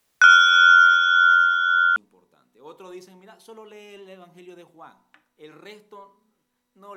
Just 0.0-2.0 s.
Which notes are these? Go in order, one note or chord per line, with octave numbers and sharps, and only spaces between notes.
F6 F#6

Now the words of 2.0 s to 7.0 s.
importante. Otros dicen, mira, solo lee el Evangelio de Juan, el resto no